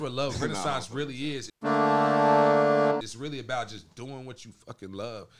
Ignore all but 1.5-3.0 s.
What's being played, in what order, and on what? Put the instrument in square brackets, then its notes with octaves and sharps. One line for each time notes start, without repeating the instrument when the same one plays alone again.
[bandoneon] D3 A3 A#3 D4